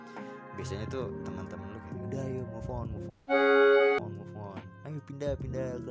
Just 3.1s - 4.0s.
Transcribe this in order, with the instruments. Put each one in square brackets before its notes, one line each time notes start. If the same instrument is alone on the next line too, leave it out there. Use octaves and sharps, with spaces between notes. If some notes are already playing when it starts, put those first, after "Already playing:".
[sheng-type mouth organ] C#4 G#4 F#5
C#4 G#4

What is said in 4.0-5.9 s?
on move on. Ayo pindah pindah ke